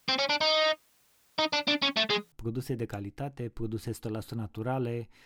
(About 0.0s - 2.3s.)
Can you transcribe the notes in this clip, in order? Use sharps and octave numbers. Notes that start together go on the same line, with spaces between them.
C4
C#4
D4
D#4
D#4
D4
D4
C#4
A3
G#3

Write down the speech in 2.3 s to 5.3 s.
Produse de calitate, produse 100% naturale,